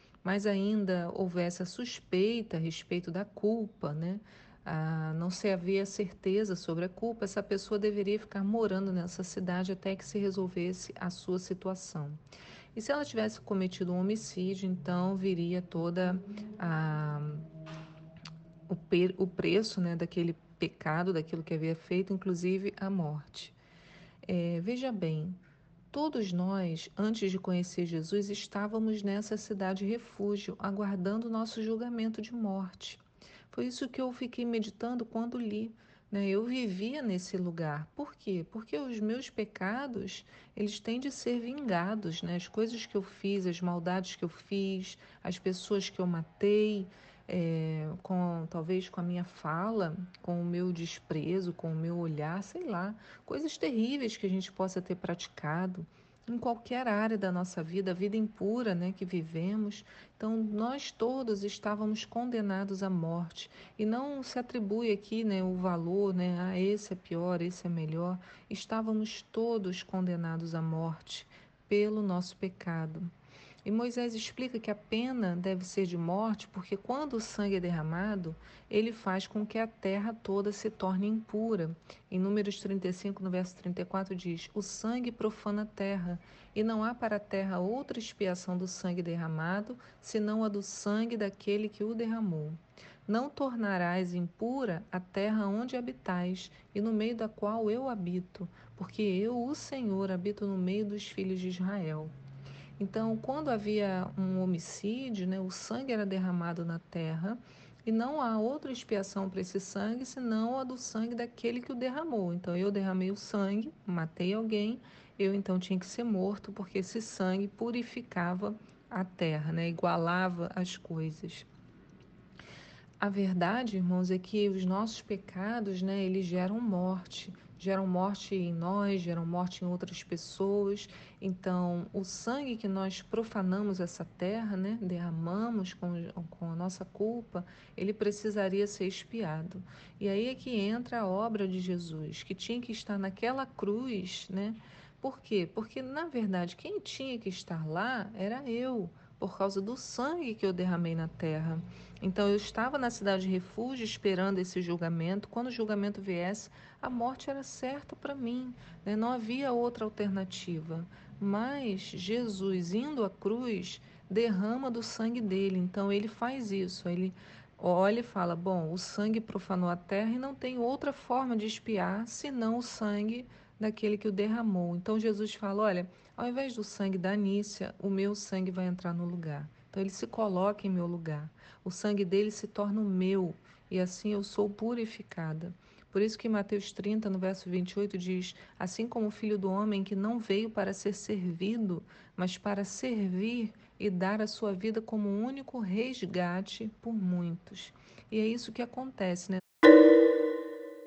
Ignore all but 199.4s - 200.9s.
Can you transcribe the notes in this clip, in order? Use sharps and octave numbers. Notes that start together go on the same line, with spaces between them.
D#4 E4 A#4 B4 C#5 D5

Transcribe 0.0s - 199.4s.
mas ainda houvesse a suspeita a respeito da culpa, né? Ah, não se havia certeza sobre a culpa, essa pessoa deveria ficar morando nessa cidade até que se resolvesse a sua situação. E se ela tivesse cometido um homicídio, então viria toda a, o, o preço né, daquele pecado, daquilo que havia feito, inclusive a morte. É, veja bem, Todos nós, antes de conhecer Jesus, estávamos nessa cidade refúgio, aguardando nosso julgamento de morte. Foi isso que eu fiquei meditando quando li. Né? Eu vivia nesse lugar. Por quê? Porque os meus pecados, eles têm de ser vingados. Né? As coisas que eu fiz, as maldades que eu fiz, as pessoas que eu matei, é, com talvez com a minha fala, com o meu desprezo, com o meu olhar, sei lá, coisas terríveis que a gente possa ter praticado em qualquer área da nossa vida, a vida impura né, que vivemos. Então, nós todos estávamos condenados à morte. E não se atribui aqui né, o valor, né, ah, esse é pior, esse é melhor. Estávamos todos condenados à morte pelo nosso pecado. E Moisés explica que a pena deve ser de morte porque quando o sangue é derramado, ele faz com que a terra toda se torne impura. Em Números 35, no verso 34, diz: O sangue profana a terra, e não há para a terra outra expiação do sangue derramado, senão a do sangue daquele que o derramou. Não tornarás impura a terra onde habitais e no meio da qual eu habito, porque eu, o Senhor, habito no meio dos filhos de Israel. Então, quando havia um homicídio, né, o sangue era derramado na terra e não há outra expiação para esse sangue senão a do sangue daquele que o derramou. Então, eu derramei o sangue, matei alguém, eu então tinha que ser morto porque esse sangue purificava a terra, né, igualava as coisas. A verdade, irmãos, é que os nossos pecados, né, eles geram morte geram morte em nós, geram morte em outras pessoas. Então, o sangue que nós profanamos essa terra, né, derramamos com, com a nossa culpa, ele precisaria ser expiado. E aí é que entra a obra de Jesus, que tinha que estar naquela cruz, né? Por quê? Porque, na verdade, quem tinha que estar lá era eu por causa do sangue que eu derramei na terra. Então eu estava na cidade de refúgio esperando esse julgamento. Quando o julgamento viesse, a morte era certa para mim, né? não havia outra alternativa. Mas Jesus, indo à cruz, derrama do sangue dele. Então ele faz isso, ele olha e fala: Bom, o sangue profanou a terra e não tem outra forma de espiar senão o sangue daquele que o derramou. Então Jesus fala: Olha, ao invés do sangue da Anícia, o meu sangue vai entrar no lugar. Então ele se coloca em meu lugar. O sangue dele se torna o meu e assim eu sou purificada. Por isso que Mateus 30, no verso 28, diz: Assim como o filho do homem que não veio para ser servido, mas para servir e dar a sua vida como único resgate por muitos. E é isso que acontece, né?